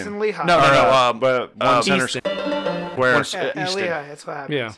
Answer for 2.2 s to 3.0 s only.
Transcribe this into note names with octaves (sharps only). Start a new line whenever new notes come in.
G3 D5
C5
D4
D5
F3 C5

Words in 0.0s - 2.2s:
It's in Lehigh. no, no, Or, no. uh, Um, but one um, center Easton.